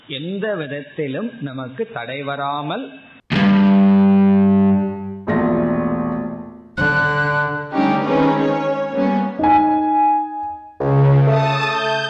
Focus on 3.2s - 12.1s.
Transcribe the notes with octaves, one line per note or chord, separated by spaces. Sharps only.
D2 G2
E1 A#1 A3 F4 A#6
D3 F#6
D3 G3 A3 C#4 D#4 G4
D#3 G#3 C4 C#4 D#4 B4
C#4 C#5
G3 A#3 B3 C#4
D#4 G#5
C#2 C#3
A3 A5 D#6
G6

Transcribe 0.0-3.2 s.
எந்த விதத்திலும் நமக்கு தடை வராமல்